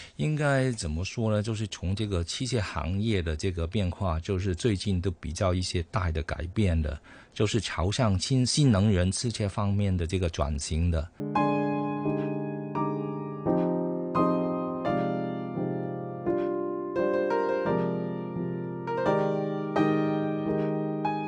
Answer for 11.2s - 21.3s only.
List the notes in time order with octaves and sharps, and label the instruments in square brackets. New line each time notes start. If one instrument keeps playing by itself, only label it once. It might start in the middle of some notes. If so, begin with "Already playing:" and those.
Already playing: [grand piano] D3 G#3 D4
[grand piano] D3 G#3 D4 [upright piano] G#5 C6
[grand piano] D3 G#3 D#4 G4
[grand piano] D3 G#3 D#4 G4 [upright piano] A#5 D6
[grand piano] F3 C4 D#4 G4
[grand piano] F3 C4 D#4 G4 [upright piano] C6 D#6
[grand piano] C3 F3 G#3 C4 D#4 [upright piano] D5 F5
[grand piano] C3 F3 G#3 C4 D#4
G3 D4 F4
[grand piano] G3 D4 F4 [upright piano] C5
[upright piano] C5
A#4
C5
[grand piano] C3 F3 G#3 [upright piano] A#4 D5
[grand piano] C3 F3 G#3
[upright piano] A#4
C5
[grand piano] D#3 G#3 D#4 G4 [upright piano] A#4 D5
[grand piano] D#3 G#3 D#4 G4 [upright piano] D#5 G5
[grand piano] D#3 G#3 D#4 G4
[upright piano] G#5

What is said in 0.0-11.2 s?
应该怎么说呢？就是从这个汽车行业的这个变化，就是最近都比较一些大的改变的，就是朝向新新能源汽车方面的这个转型的。